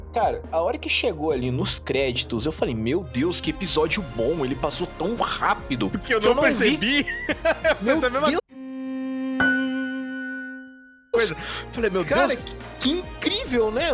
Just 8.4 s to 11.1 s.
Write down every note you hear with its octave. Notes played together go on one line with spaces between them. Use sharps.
C4
F#6